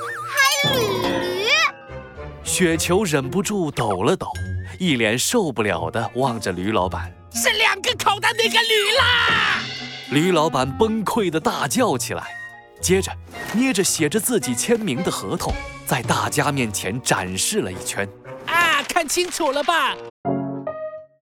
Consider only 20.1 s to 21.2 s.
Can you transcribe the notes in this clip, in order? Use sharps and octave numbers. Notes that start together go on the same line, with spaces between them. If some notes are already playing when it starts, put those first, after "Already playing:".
C#3 F#3 A3 C#4 F5
D#5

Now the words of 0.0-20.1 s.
还驴驴？”雪球忍不住抖了抖，一脸受不了的望着驴老板：“是两个口袋那个驴啦！”驴老板崩溃的大叫起来，接着捏着写着自己签名的合同，在大家面前展示了一圈。啊，看清楚了吧？